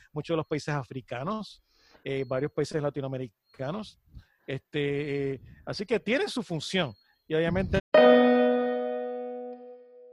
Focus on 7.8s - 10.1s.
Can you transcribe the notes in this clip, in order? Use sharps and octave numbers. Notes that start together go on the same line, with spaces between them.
B3 D#5